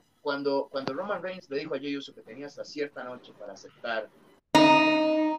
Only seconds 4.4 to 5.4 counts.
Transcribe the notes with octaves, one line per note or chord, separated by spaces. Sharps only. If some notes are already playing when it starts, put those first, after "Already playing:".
D#4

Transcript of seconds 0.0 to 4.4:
Cuando, cuando Roman Reigns le dijo a Jey Uso que tenía hasta cierta noche para aceptar